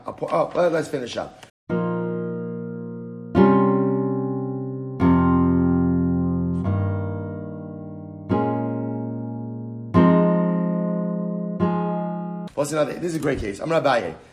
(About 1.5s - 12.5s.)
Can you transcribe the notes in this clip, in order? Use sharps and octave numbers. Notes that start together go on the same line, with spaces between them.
A#2 F3 A#3 D#4
C3 G3 C#4 F4
F2 C3 F3
G2 D#3 A#3
A#2 G#3 C#4 G#4
F3 G#3 C4 D#4
F3 G#3 D#4 G#4